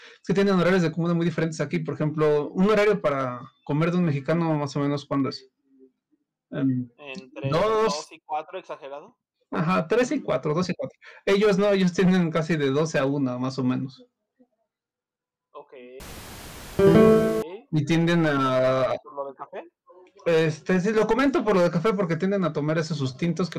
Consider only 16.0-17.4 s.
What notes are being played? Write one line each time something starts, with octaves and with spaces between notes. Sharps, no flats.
G3
E3
A3